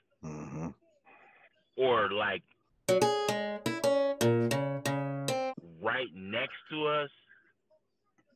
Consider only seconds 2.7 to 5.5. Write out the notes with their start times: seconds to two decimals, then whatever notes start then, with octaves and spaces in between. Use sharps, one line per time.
2.89 F#3
3.02 G#4
3.28 G#3
3.66 E4
3.84 C#4
4.21 A#2
4.51 C#3
4.85 C#3
5.28 C4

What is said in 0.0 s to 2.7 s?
hmm or like